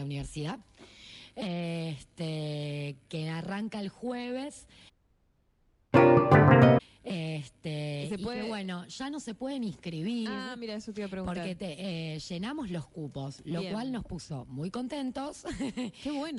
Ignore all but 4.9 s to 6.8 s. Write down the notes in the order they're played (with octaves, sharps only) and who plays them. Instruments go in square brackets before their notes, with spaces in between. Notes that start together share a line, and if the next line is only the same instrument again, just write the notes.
[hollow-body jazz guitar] C3 D4 F4 [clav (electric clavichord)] G4 A#4 C#5
[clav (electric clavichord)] D5
[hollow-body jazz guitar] B1 G#2 D3 [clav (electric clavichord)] A3 B3 G4
[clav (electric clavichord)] C3 A#3
[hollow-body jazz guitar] A#2 B3 D#5